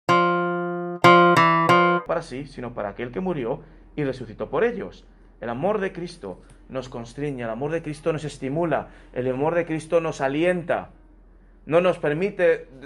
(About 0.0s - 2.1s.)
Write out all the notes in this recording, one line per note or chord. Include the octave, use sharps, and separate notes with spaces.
F3
F3
E3
F3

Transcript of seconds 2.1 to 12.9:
para sí, sino para aquel que murió y resucitó por ellos. El amor de Cristo nos constriñe, el amor de Cristo nos estimula, el amor de Cristo nos alienta no nos permite